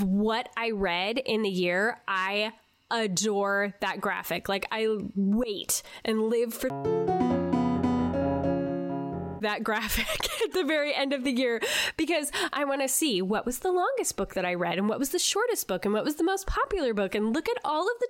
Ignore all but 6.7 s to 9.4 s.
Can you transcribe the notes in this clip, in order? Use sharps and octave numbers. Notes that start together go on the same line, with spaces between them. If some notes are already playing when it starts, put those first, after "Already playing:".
Already playing: C#3
F3 A4
F3 F#4
B3
F2 C#4
C#3 B3
F1
B3
F1
C#4
C#3
F3 C#4
F3
C#3
F1